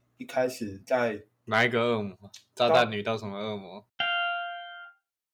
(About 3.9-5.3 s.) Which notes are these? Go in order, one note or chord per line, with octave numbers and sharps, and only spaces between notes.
F5 G5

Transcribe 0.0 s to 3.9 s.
一开始在哪一个恶魔？炸弹女到什么恶魔？